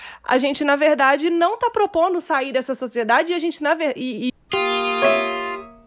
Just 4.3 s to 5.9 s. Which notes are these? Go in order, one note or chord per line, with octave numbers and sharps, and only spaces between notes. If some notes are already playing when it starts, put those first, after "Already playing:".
A#3 F4 G4 D#6
C#5 E5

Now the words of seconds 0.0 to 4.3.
a gente, na verdade, não está propondo sair dessa sociedade e a gente, na e,